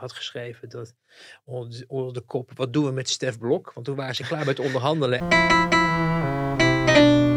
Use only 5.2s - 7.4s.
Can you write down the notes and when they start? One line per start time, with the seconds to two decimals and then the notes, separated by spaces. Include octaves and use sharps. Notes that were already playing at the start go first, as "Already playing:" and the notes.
Already playing: F3
5.32 E4
5.50 E4
5.72 E4
5.87 E3
6.23 C#3
6.59 C3 E4
6.88 D#4
6.95 B2 D4